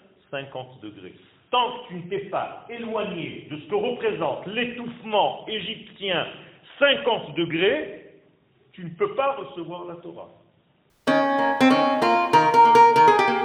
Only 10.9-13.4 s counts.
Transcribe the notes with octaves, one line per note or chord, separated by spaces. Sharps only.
D#3 C#4
A#3
C4
D#3 C#4
A#3 F4
D#3 A#4
A#4
A#3
A#4
D#3 A#4
G#4
G4
A#3